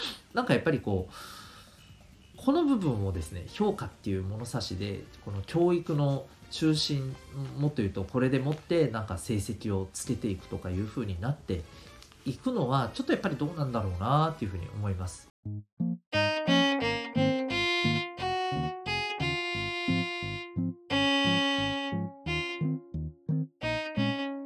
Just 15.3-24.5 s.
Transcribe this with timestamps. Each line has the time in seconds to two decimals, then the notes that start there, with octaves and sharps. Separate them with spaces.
15.45 G#2
15.80 F3 A#3
16.13 G#2 D#4
16.47 F3 A#3 C#4
16.81 G#1 A#3
17.15 G#2 D#3 A#3 C4
17.50 G#1 F4
17.84 G#2 D#3 A#3
18.18 F1 F#4
18.52 D#2 C#3
18.86 F1 G#4
19.20 D#2 C#3 F4
19.54 G#1
19.88 G#2 F3 C4
20.22 G#1
20.56 G#2 F3 C4
20.90 G#1 C#4
21.24 G#2 F3
21.58 G#1
21.92 G#2 F3
22.26 D#2 F4
22.61 D#3 F#3 C4
22.94 D#2
23.29 D#3 F#3 C4
23.62 A#1 D#4
23.97 A#2 G#3 C4 C#4